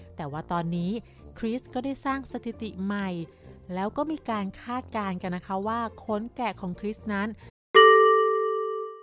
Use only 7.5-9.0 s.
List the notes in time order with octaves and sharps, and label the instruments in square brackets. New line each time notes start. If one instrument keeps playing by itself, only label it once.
[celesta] G4 A4 D6 A#6 F#7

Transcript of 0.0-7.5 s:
แต่ว่าตอนนี้คริสก็ได้สร้างสถิติใหม่แล้วก็มีการคาดการณ์กันนะคะว่าขนแกะของคริสนั้น